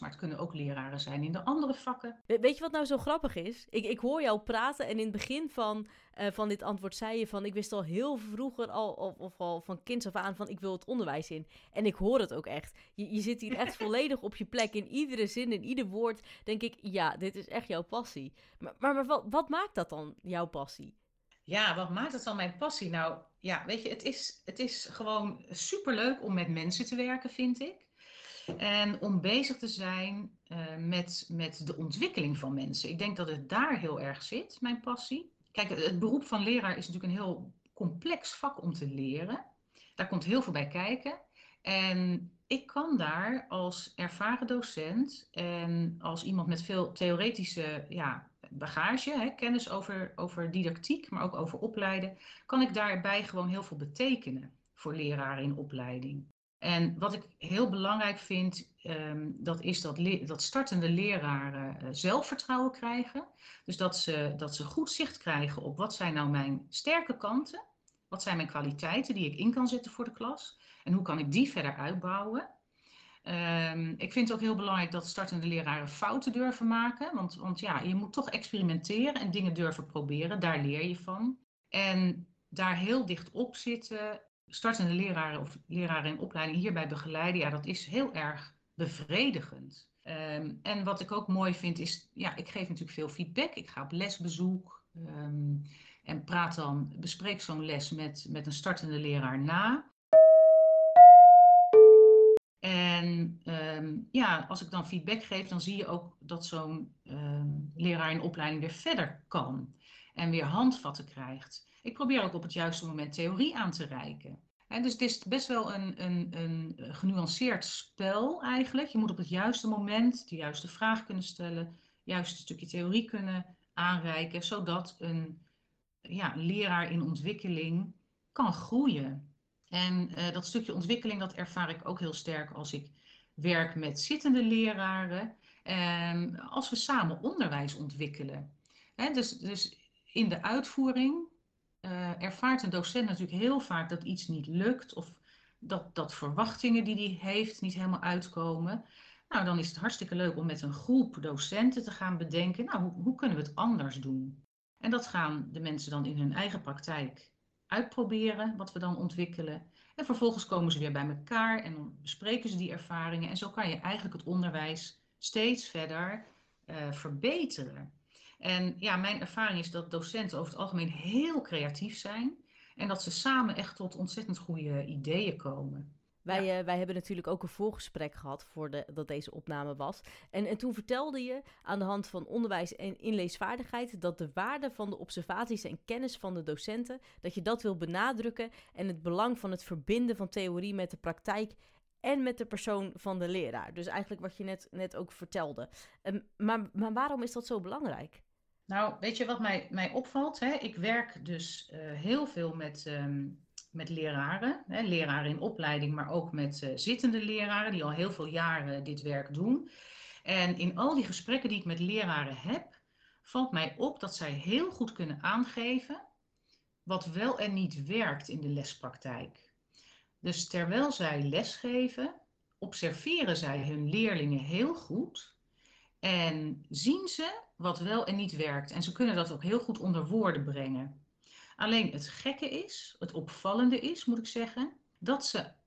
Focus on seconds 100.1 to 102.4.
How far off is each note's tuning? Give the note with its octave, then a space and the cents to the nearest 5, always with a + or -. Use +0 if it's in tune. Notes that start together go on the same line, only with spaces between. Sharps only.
D#5 +45
F5 +30
A4 -20